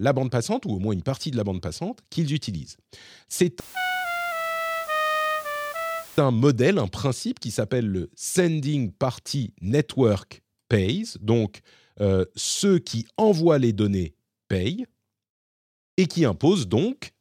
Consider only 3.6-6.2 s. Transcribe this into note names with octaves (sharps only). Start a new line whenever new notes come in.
F#5
F5
E5
D#5
D5
E5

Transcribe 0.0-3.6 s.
la bande passante, ou au moins une partie de la bande passante, qu'ils utilisent. C'est